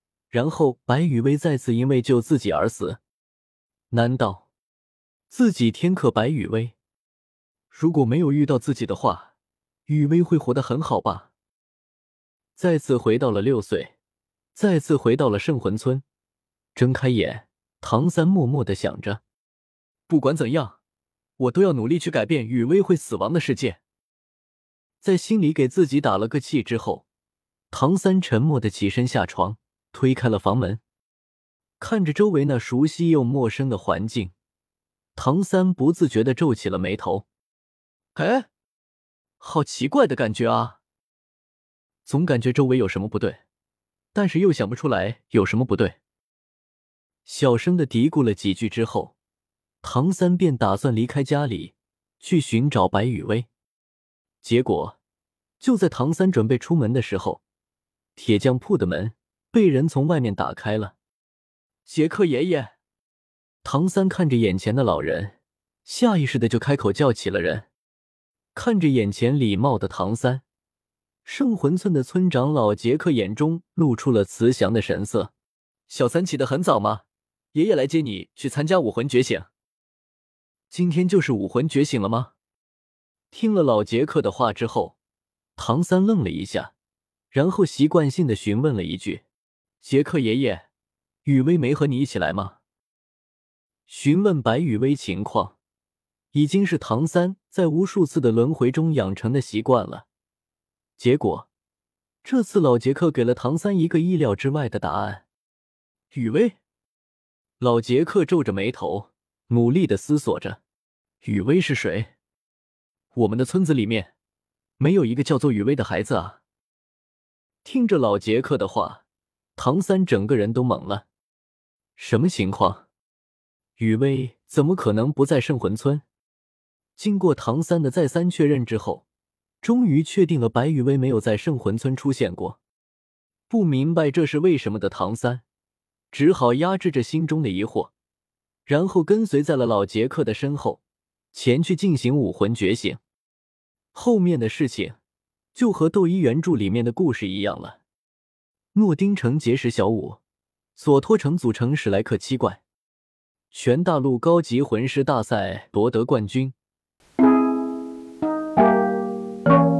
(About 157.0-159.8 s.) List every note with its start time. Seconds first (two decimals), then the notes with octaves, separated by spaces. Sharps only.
157.19 C4 E4 G#4
158.22 D#4
158.57 G3 A#3 G4 E5 G5 G#5
159.46 E3 A#3 C#4 C#6